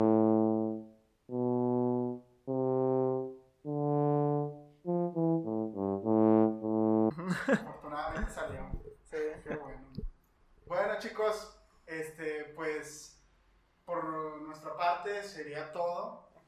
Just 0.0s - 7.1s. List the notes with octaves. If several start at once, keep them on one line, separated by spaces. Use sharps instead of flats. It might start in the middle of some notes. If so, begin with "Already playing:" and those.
Already playing: A2
B2
C3
D3
F3
E3
A2
G2
A2
A2